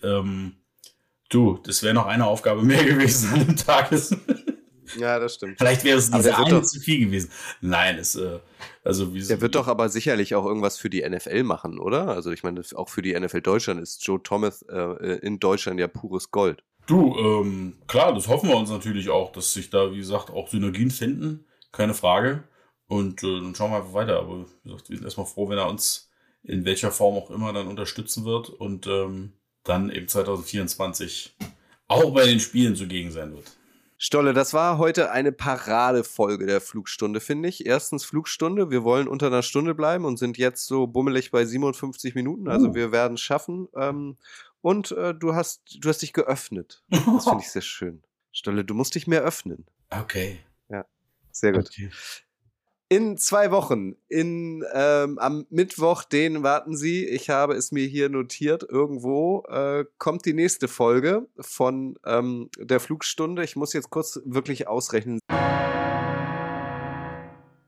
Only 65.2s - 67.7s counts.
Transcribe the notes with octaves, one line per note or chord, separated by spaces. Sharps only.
G#1 E2 C#3 C#5 F5